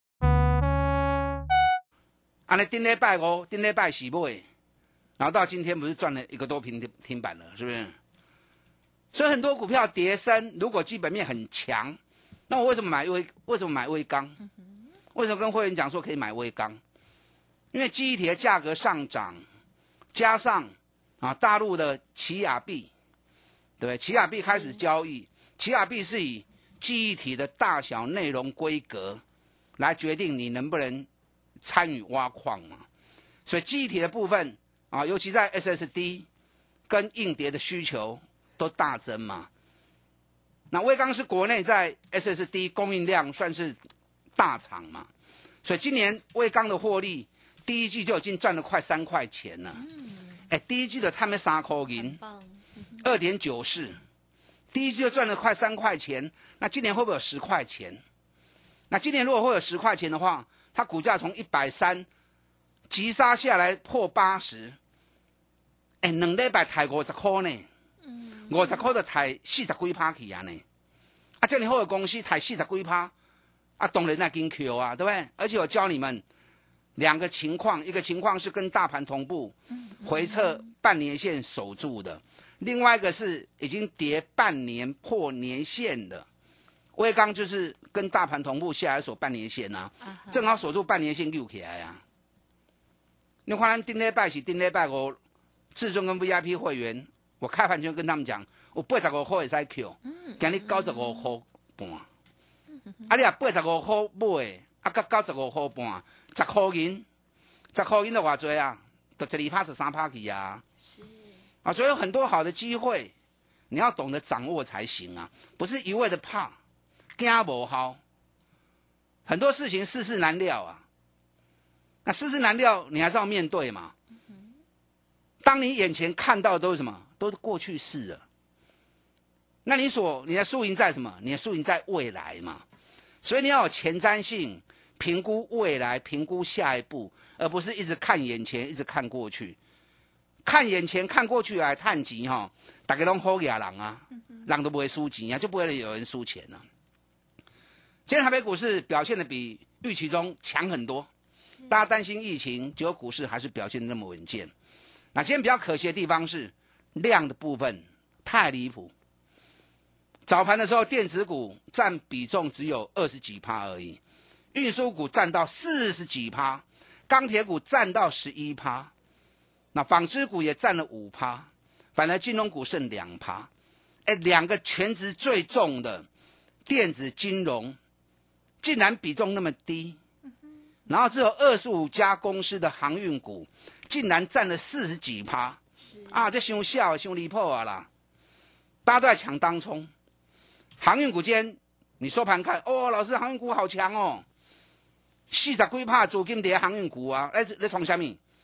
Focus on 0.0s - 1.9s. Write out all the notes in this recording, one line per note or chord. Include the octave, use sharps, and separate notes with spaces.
D2 B3
C#4
F#5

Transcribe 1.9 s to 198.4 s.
啊，那顶礼拜五，顶礼拜洗不？然后到今天不是赚了一个多平停板了，是不是？所以很多股票跌升，如果基本面很强，那我为什么买微？为什么买微钢？为什么跟会员讲说可以买微钢？因为记忆体的价格上涨，加上啊大陆的奇亚币，对不对？奇亚币开始交易。奇亚币是以记忆体的大小、内容、规格来决定你能不能参与挖矿嘛？所以记忆体的部分 啊，尤其在 SSD 跟硬碟的需求都大增嘛。那威刚是国内在 SSD 供应量算是 大厂嘛，所以今年威刚的获利第一季就已经赚了快三块钱了。哎，第一季的他们三块银，二点九四。第一季就赚了快三块钱，那今年会不会有十块钱？那今年如果会有十块钱的话，它股价从一百三急杀下来破八十，哎，两礼拜抬五十块呢，五十块就抬四十几趴去啊呢，啊，这样好的公司抬四十几趴，啊，当然那跟 Q 啊，对不对？而且我教你们两个情况，一个情况是跟大盘同步回撤半年线守住的。另外一个是已经跌半年破年线的，威刚就是跟大盘同步下来守半年线呐，正好锁住半年线溜起来呀。你看咱顶礼拜是顶礼拜五，至尊跟 VIP 会员，我开盘就跟他们讲，我八十五块会使 Q，今日九十五块半，啊你啊八十五块买，啊到九十五块半，十块银，十块银的话多啊，都十二趴十三趴去啊。是。啊，所以有很多好的机会，你要懂得掌握才行啊！不是一味的怕，惊无好。很多事情世事难料啊，那世事难料，你还是要面对嘛。当你眼前看到的都是什么，都是过去式了。那你所你的输赢在什么？你的输赢在未来嘛。所以你要有前瞻性，评估未来，评估下一步，而不是一直看眼前，一直看过去。看眼前，看过去来探钱哈，大家拢好野人啊，人都不会输钱啊，就不会有人输钱了。今天台北股市表现的比预期中强很多，大家担心疫情，结果股市还是表现的那么稳健。那今天比较可惜的地方是量的部分太离谱，早盘的时候，电子股占比重只有二十几趴而已，运输股占到四十几趴，钢铁股占到十一趴，那纺织股也占了五趴，反而金融股剩两趴。哎，两个全值最重的电子金融，竟然比重那么低，然后只有二十五家公司的航运股，竟然占了四十几趴，啊，这凶笑凶离谱啊啦！大家都在抢当冲，航运股间，你收盘看，哦，老师航运股好强哦，四十几趴资金跌航运股啊，哎，在冲什么？